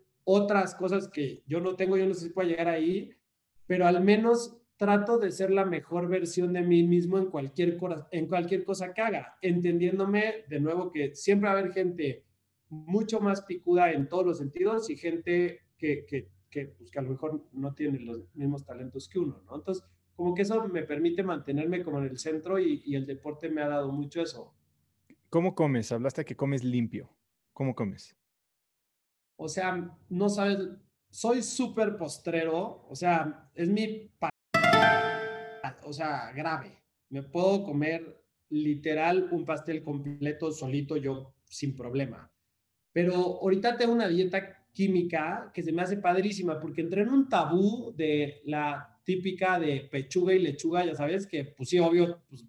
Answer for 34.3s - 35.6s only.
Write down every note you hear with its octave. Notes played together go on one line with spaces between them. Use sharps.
E5
F5
A4
G5